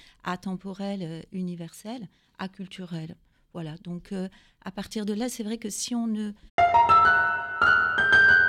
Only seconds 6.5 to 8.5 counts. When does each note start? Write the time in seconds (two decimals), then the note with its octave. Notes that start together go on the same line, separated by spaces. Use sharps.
6.58 F5
6.74 A#5
6.89 E6
7.05 F#6
7.62 F6
7.66 F#6
7.98 G6
8.12 G6
8.28 F#6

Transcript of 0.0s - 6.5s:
atemporelle, euh, universelle, aculturelle. Voilà, donc à partir de là, c'est vrai que si on ne